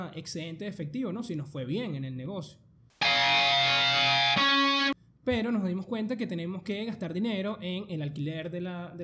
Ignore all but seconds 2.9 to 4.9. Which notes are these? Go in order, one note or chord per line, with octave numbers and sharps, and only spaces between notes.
F5 G#5
C#4